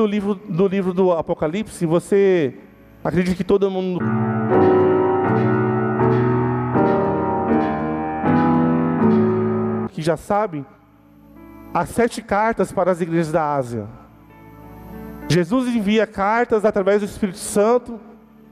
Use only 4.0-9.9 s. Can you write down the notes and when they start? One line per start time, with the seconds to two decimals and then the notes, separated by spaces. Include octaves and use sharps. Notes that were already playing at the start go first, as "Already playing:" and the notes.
Already playing: B1 A2 F#3
4.49 G2 D#3 F#3 C4 F#4
5.24 B1 A2 F#3
5.99 E2 B2 A3
6.73 F#1 F#2 D#3 G3
7.48 D#2 D#3 A3
8.23 G2 E3 B3
8.98 A1 A2 F#3